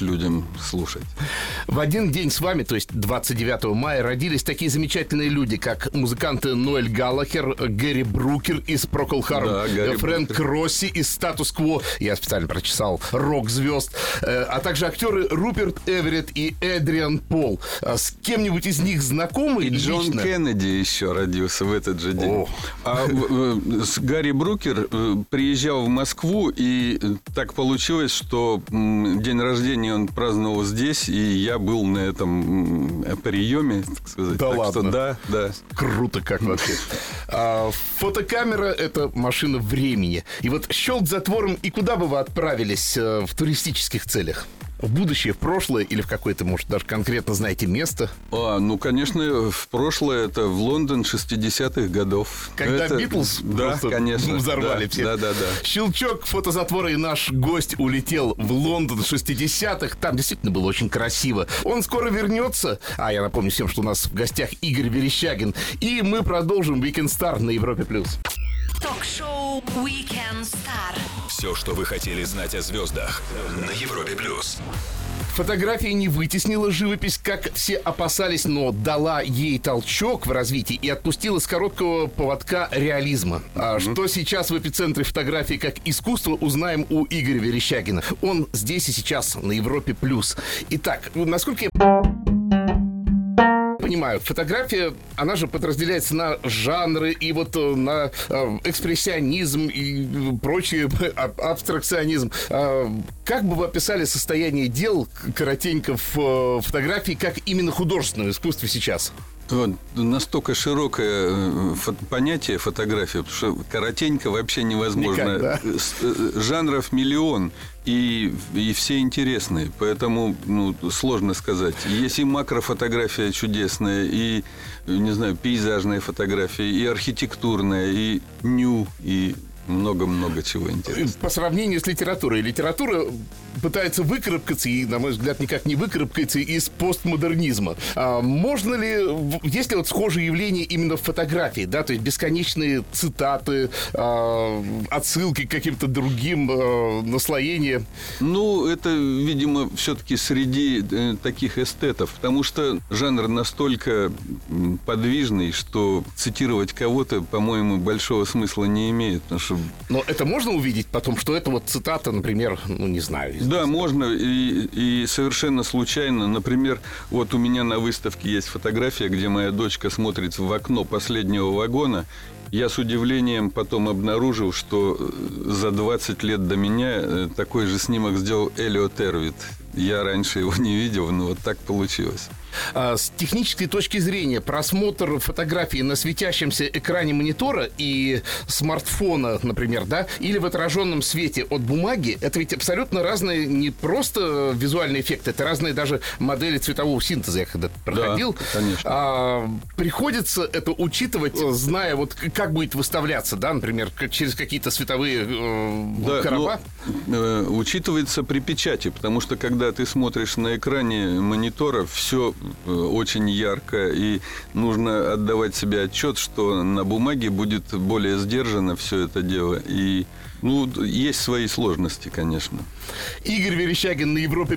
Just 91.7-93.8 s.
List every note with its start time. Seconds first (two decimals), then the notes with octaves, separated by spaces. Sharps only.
91.75 F#3
91.80 G3
92.04 A#3
92.27 G#3
92.51 G3
92.67 F#3
92.74 G3
93.07 G3
93.38 A#3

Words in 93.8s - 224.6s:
понимаю, фотография, она же подразделяется на жанры и вот э, на э, экспрессионизм и прочее, абстракционизм. Как бы вы описали состояние дел коротенько в э, фотографии, как именно художественное искусство сейчас? Вот, настолько широкое э, понятие фотография, потому что коротенько вообще невозможно. Никак, да? Э, жанров миллион, и, и все интересные. Поэтому ну, сложно сказать. Есть и макрофотография чудесная, и, не знаю, пейзажная фотография, и архитектурная, и ню, и много-много чего интересного. По сравнению с литературой. Литература пытается выкарабкаться, и, на мой взгляд, никак не выкарабкается из постмодернизма. А можно ли, есть ли вот схожие явления именно в фотографии, да, то есть бесконечные цитаты, а, отсылки к каким-то другим а, наслоениям? Ну, это, видимо, все-таки среди э, таких эстетов, потому что жанр настолько подвижный, что цитировать кого-то, по-моему, большого смысла не имеет, потому что но это можно увидеть потом, что это вот цитата, например, ну, не знаю. Да, можно. И, и совершенно случайно. Например, вот у меня на выставке есть фотография, где моя дочка смотрит в окно последнего вагона. Я с удивлением потом обнаружил, что за 20 лет до меня э, такой же снимок сделал Элио Тервит. Я раньше его не видел, но вот так получилось. А, с технической точки зрения, просмотр фотографии на светящемся экране монитора и смартфона, например, да, или в отраженном свете от бумаги, это ведь абсолютно разные не просто визуальные эффекты, это разные даже модели цветового синтеза, я когда проходил. Да, конечно. А, приходится это учитывать, зная вот как будет выставляться, да, например, через какие-то световые э, да, короба. Но, э, учитывается при печати, потому что когда ты смотришь на экране монитора, все Э, очень ярко, и нужно отдавать себе отчет, что на бумаге будет более сдержано все это дело. И ну, есть свои сложности, конечно. Игорь Верещагин на Европе